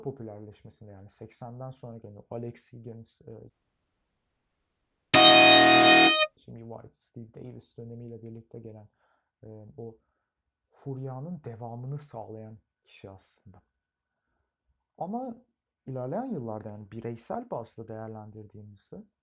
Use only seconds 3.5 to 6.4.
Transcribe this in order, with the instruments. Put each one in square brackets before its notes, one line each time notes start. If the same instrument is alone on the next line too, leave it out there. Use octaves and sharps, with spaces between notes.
[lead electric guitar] E4 F#4 [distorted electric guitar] D#5